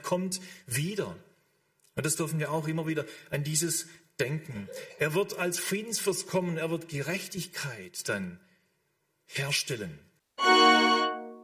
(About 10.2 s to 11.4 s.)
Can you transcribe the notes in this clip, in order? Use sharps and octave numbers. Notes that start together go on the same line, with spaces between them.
A#3 D#4 F#4 C#6 F#6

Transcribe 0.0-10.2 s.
kommt wieder. Und das dürfen wir auch immer wieder an dieses denken. Er wird als Friedensfürst kommen, er wird Gerechtigkeit dann herstellen